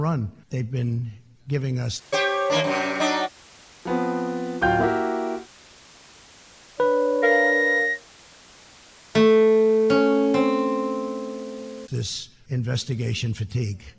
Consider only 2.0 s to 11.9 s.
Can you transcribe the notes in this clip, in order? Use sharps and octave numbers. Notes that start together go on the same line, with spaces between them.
G4 C5 C#5
D#3 A#3 D4
F#2 C3
F#3 D4 D#4
F3 B3 C4
D1 F#3 F4 F5 G5 G6
A#3 E4 F#4 G4 A#4
D4 B4 C#5
A#4 F5 A#6
A3
C#4
C4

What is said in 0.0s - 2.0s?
run, they've been giving us